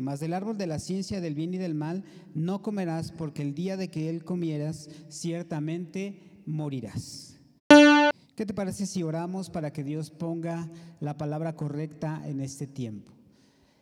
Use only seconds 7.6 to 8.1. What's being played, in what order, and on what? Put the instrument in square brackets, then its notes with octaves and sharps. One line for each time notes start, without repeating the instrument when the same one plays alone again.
[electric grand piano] D4